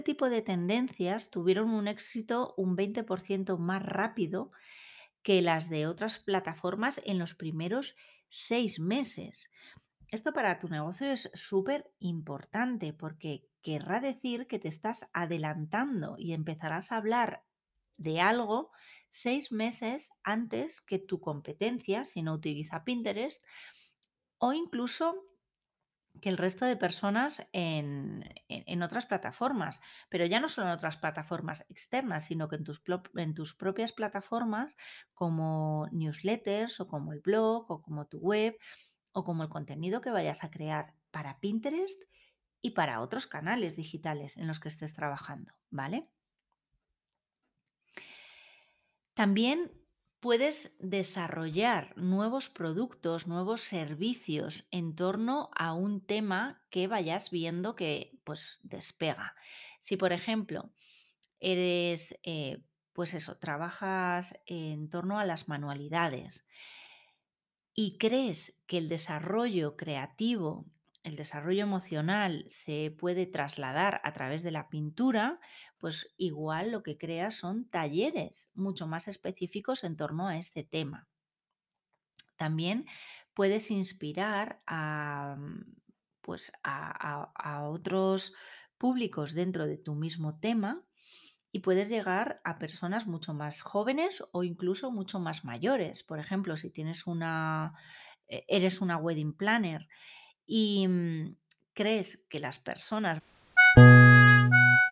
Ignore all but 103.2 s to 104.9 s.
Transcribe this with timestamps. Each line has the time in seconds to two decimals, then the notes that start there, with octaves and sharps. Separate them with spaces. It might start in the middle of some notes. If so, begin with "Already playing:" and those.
103.58 F#5
103.77 B2 G#4
104.53 F#5